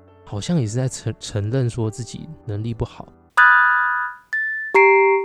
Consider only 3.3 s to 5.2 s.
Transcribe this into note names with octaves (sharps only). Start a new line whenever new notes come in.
B5 D#6 F6 F#6 G#6 A6
A6
G4 A#5 C7 D7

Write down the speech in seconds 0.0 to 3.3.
好像也是在承承认说自己能力不好，